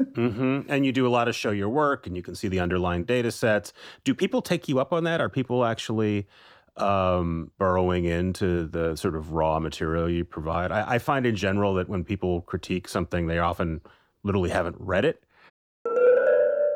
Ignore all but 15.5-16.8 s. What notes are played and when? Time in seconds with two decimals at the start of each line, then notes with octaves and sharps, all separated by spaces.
15.85 A#4
15.96 B4
16.07 C5
16.17 C#5
16.27 D5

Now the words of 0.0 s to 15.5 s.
mm-hmm. And you do a lot of show your work and you can see the underlying data sets. Do people take you up on that? Are people actually um, burrowing into the sort of raw material you provide? I, I find in general that when people critique something, they often literally haven't read it